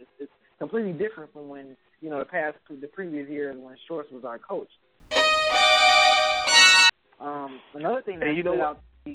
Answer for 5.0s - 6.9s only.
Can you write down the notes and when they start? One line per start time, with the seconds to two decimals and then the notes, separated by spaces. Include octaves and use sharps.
5.13 D#5
5.52 D#5 F#5 G5 D6
6.50 A#5 C#6 E6 F#6 A#6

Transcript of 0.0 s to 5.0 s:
It's, it's completely different from when you know the past the previous years when Schwartz was our coach.